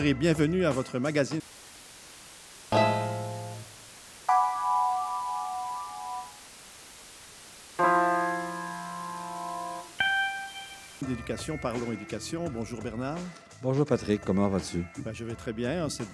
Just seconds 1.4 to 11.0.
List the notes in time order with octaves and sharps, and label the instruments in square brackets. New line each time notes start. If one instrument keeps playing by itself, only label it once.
[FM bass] A2 [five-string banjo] F3 G#3 E5
[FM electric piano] F#5 G#5 B5 D6
[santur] F3 E4
[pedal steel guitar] G5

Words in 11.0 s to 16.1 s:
d'éducation Parlons éducation. Bonjour Bernard. Bonjour Patrick, comment vas-tu? Ben, je vais très bien en cette